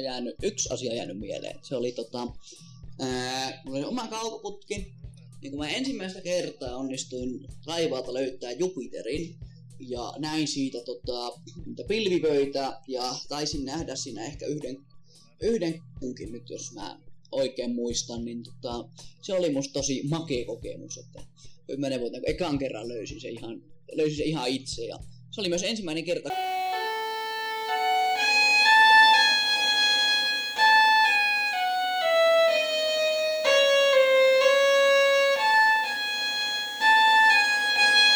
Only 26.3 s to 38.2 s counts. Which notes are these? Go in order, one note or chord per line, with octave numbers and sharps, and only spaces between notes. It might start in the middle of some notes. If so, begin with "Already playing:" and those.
Already playing: F#4
A4
F#5
G#5
A5
G#5
A5
G#5
F#5
E5
D#5
C#5
C5
C#5
A5
G#5
A5
G#5
G#5